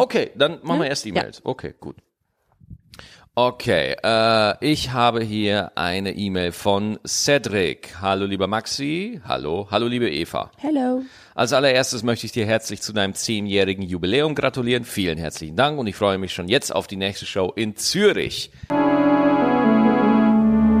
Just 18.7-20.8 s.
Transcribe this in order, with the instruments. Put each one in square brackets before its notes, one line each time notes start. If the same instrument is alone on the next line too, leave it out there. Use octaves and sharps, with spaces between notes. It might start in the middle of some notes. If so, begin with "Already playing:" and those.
Already playing: [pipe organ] C#3 F#3 C#4 E4 G#4 [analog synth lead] D4
[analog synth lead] B3
A3
B3
G#3
A3
[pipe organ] D2 C#3 G#3 D4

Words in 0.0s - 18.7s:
Okay, dann machen wir Ja? erst E-Mails. Okay, gut. Okay, äh, ich habe hier eine E-Mail von Cedric. Hallo lieber Maxi, hallo, hallo liebe Eva. Hello. Als allererstes möchte ich dir herzlich zu deinem zehnjährigen Jubiläum gratulieren. Vielen herzlichen Dank und ich freue mich schon jetzt auf die nächste Show in Zürich.